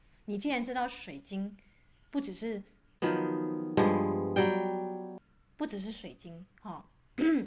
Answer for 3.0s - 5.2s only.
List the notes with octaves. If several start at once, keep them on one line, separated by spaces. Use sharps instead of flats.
D#3 F3 F#3 B3
G2 F3 G#3 B3
F#3 G3 G5